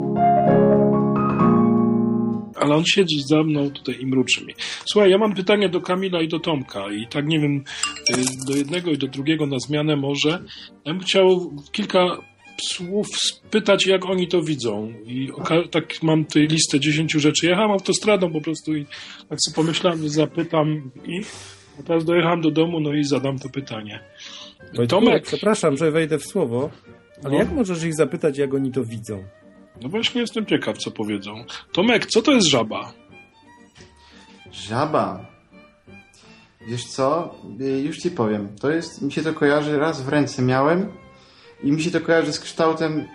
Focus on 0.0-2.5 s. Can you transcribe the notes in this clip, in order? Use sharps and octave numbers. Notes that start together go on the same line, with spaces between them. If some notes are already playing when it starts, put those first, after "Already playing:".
Already playing: C#3 F3 G#3
F5
D#5
C#3 F3 G#3 C#5
D#5
C#6
D#6
D#6
A#2 F3 G#3 C#6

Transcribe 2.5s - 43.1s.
Ale on siedzi za mną tutaj i mruczy mi. Słuchaj, ja mam pytanie do Kamila i do Tomka i tak nie wiem, y, do jednego i do drugiego na zmianę może. Ja bym chciał kilka słów spytać, jak oni to widzą. I tak mam tutaj listę 10 rzeczy. Jechałem autostradą po prostu i tak sobie pomyślałem, zapytam ich. A teraz dojechałem do domu, no i zadam to pytanie. Wojtku, Tomek. Przepraszam, że wejdę w słowo, ale No. jak możesz ich zapytać, jak oni to widzą? No właśnie jestem ciekaw, co powiedzą. Tomek, co to jest żaba? Żaba. Wiesz co? Y, Już ci powiem. To jest, mi się to kojarzy, raz w ręce miałem i mi się to kojarzy z kształtem